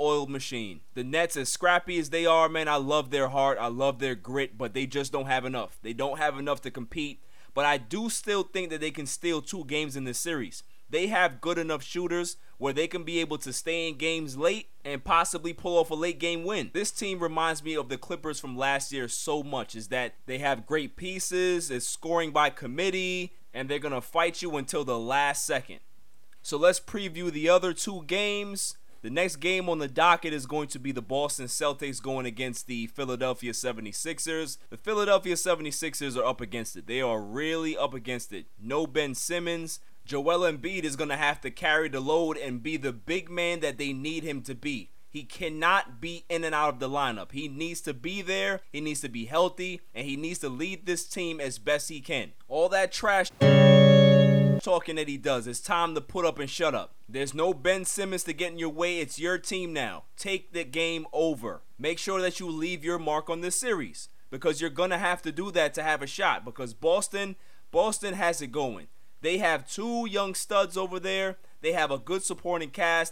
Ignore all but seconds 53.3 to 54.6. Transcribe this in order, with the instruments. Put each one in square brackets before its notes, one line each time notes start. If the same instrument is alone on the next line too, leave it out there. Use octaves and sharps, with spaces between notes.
[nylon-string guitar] C#3 G3 [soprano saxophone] C#5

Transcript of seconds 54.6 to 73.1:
talking that he does, it's time to put up and shut up. There's no Ben Simmons to get in your way. It's your team now. Take the game over. Make sure that you leave your mark on this series because you're going to have to do that to have a shot because Boston Boston has it going. They have two young studs over there. They have a good supporting cast.